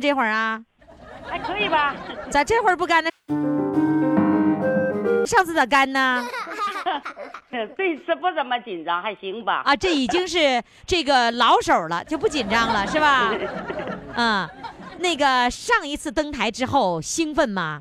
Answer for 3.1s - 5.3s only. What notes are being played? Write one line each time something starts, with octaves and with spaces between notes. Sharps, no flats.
D3 D4
C4
G3
D3 D#4
D3
C4
G2
G#3
D#3
G2 C5
G2
G#3 G#4
G4 A#4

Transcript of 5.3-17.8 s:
上次咋干呢？这次不怎么紧张，还行吧？啊，这已经是这个老手了，就不紧张了，是吧？嗯，那个上一次登台之后兴奋吗？